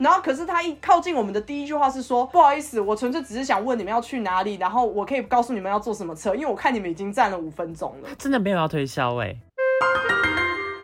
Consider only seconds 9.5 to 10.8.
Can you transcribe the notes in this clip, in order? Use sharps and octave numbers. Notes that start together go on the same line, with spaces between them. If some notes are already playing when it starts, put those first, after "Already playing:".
C5
C5 C6 F6
D#6 G6
A#4
G4 F6 A#6
D#4 G6 C7
F4 G6 C7
G4